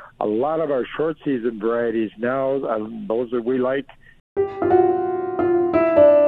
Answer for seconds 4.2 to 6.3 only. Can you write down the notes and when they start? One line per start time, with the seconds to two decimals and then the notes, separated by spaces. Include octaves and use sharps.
4.37 G4
4.62 F4
4.70 F#4
5.39 F4
5.73 E4
5.96 D4